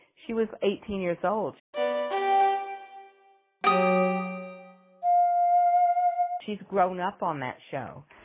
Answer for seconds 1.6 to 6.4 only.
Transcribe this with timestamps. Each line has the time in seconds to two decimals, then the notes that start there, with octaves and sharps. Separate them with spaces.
1.75 B3 D5
2.11 G4 G5
3.64 F#3 G4 D#6
5.03 F5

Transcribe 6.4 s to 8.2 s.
She's grown up on that show.